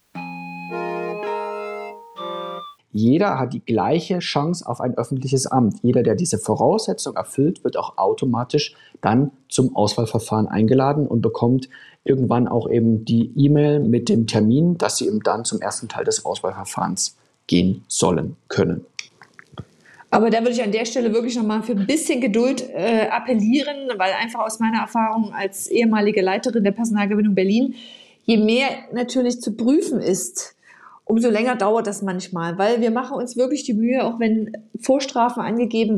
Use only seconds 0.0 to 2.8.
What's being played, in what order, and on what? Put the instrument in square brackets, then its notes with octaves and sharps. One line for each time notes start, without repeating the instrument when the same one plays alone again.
[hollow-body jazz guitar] F2 [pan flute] G#5
[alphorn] G#3 [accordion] F4 A#4
[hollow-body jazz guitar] G#4 A#4 [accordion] F5 E6
[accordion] F3 G3 [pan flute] D6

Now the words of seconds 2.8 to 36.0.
jeder hat die gleiche Chance auf ein öffentliches Amt. Jeder, der diese Voraussetzung erfüllt, wird auch automatisch dann zum Auswahlverfahren eingeladen und bekommt irgendwann auch eben die E-Mail mit dem Termin, dass sie eben dann zum ersten Teil des Auswahlverfahrens gehen sollen können. Aber da würde ich an der Stelle wirklich nochmal für ein bisschen Geduld äh, appellieren, weil einfach aus meiner Erfahrung als ehemalige Leiterin der Personalgewinnung Berlin, je mehr natürlich zu prüfen ist, umso länger dauert das manchmal, weil wir machen uns wirklich die Mühe, auch wenn Vorstrafen angegeben